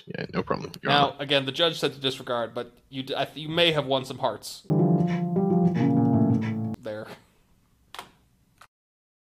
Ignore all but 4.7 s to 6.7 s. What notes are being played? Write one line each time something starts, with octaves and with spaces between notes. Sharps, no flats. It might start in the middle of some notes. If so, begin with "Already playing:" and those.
Already playing: D3 E3 G3
F3
G3
F3
E3
A#2
C#3
A#2
A2
A2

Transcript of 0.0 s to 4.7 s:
Yeah, no problem. Your Now, Honor. again, the judge said to disregard, but you d- I, th- you may have won some hearts